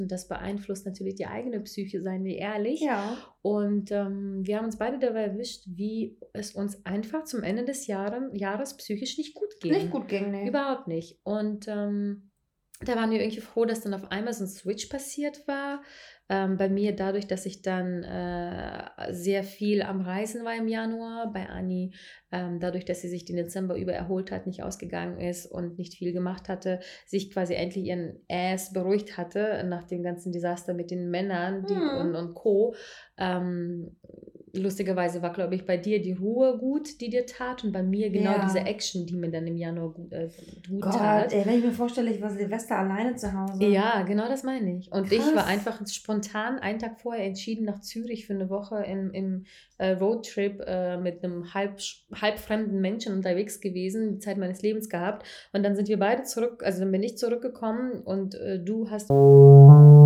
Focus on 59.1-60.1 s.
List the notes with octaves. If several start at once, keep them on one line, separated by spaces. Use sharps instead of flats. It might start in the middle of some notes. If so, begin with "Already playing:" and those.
Already playing: C#3
D3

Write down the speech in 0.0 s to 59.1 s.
Und das beeinflusst natürlich die eigene Psyche, seien wir ehrlich. Ja. Und ähm, wir haben uns beide dabei erwischt, wie es uns einfach zum Ende des Jahre, Jahres psychisch nicht gut ging. Nicht gut ging, nee. Überhaupt nicht. Und ähm, da waren wir irgendwie froh, dass dann auf einmal so ein Switch passiert war. Ähm, bei mir dadurch, dass ich dann äh, sehr viel am Reisen war im Januar. Bei Anni ähm, dadurch, dass sie sich den Dezember über erholt hat, nicht ausgegangen ist und nicht viel gemacht hatte, sich quasi endlich ihren Ass beruhigt hatte nach dem ganzen Desaster mit den Männern die, Hm. und, und Co. Ähm, lustigerweise war, glaube ich, bei dir die Ruhe gut, die dir tat und bei mir genau Ja. diese Action, die mir dann im Januar gut, äh, gut Gott, tat. ey, wenn ich mir vorstelle, ich war Silvester alleine zu Hause. Ja, genau das meine ich. Und ich Krass. war einfach spontan einen Tag vorher entschieden, nach Zürich für eine Woche im, im äh, Roadtrip äh, mit einem halb, halb fremden Menschen unterwegs gewesen, die Zeit meines Lebens gehabt. Und dann sind wir beide zurück, also dann bin ich zurückgekommen und äh, du hast